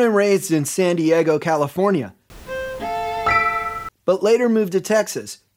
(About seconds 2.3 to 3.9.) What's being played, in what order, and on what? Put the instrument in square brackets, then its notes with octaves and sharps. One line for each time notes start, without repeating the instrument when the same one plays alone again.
[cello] C5
A4 F5
[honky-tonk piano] E6 B6 D7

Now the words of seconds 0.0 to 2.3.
and raised in San Diego, California,